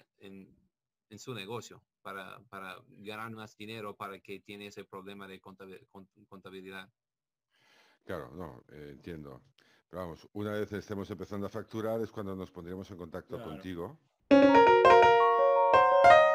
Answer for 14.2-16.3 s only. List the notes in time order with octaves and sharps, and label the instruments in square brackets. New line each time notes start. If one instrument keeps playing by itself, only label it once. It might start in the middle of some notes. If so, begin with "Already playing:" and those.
[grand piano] C#4 [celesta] C5
[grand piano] C#4
[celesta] A#5
[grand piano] A#4
[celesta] F#4 [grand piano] A#4
[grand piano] C5 [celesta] F5
[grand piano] A#4
[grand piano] A#4 [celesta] F5
[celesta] C#6
C#5
A#5
[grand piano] C5 [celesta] F#5
[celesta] C#5
[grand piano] F5
[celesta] C#5 [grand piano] D#5